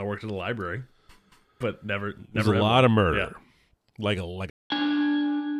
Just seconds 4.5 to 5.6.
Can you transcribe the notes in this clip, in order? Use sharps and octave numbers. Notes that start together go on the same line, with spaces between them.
D4 G#5